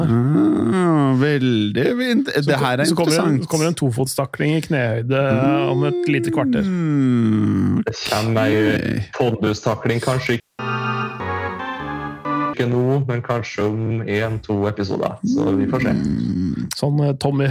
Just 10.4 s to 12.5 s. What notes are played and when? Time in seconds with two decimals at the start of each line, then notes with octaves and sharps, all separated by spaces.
10.59 B2 A3 G4 D#6 F6
11.20 F#2 B3 G#4 A#4 C#5
11.59 C4 G5 A5
11.80 D2 G#4
12.25 D3 B3 D4 B4